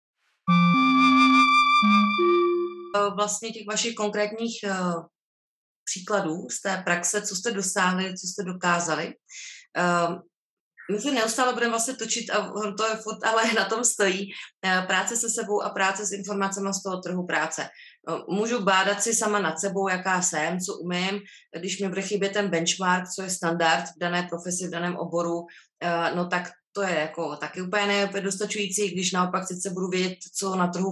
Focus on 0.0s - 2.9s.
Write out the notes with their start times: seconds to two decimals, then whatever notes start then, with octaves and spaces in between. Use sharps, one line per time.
0.48 F3 D6
0.74 C4
1.82 G#3
2.18 F4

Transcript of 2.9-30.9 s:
vlastně těch vašich konkrétních eh, příkladů z té praxe, co jste dosáhli, co jste dokázali. My se neustále budeme vlastně točit a to je furt, ale na tom stojí práce se sebou a práce s informacemi z toho trhu práce. Můžu bádat si sama nad sebou, jaká jsem, co umím, když mi bude chybět ten benchmark, co je standard v dané profesi, v daném oboru, no tak to je jako taky úplně neúplně dostačující, když naopak sice budu vědět, co na trhu